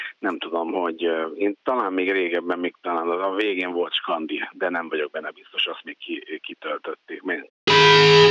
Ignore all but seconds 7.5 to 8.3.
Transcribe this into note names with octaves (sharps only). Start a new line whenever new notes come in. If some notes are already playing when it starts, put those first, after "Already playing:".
G#4 B5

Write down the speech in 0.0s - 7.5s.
nem tudom, hogy én talán még régebben, még talán a végén volt Skandi, de nem vagyok benne biztos, azt még kitöltötték.